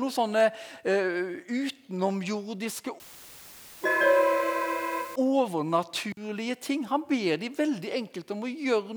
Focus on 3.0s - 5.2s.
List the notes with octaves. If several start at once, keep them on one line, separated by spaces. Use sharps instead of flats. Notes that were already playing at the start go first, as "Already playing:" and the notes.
E4 F#4 B4 C5 D#5
C#5 D5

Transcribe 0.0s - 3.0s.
noen sånne uh, utenomjordiske,